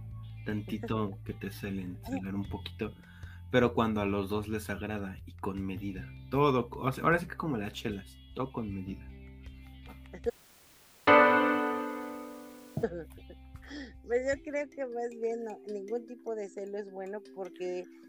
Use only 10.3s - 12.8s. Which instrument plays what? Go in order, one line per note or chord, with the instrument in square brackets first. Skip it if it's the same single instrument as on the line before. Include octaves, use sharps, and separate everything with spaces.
[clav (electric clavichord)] B3 D4 A4 C5 D5 F#5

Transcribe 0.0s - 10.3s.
tantito que te celen, celar un poquito, pero cuando a los dos les agrada y con medida. Todo, ahora sí que como las chelas, todo con medida.